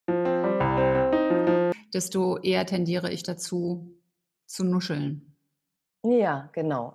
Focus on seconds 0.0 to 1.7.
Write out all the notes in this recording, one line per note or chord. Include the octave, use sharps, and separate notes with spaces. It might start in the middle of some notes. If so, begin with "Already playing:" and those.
F3
C4
G3
C2
C4
C4
D#4
F3
F3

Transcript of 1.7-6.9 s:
desto eher tendiere ich dazu, zu nuscheln. Ja, genau.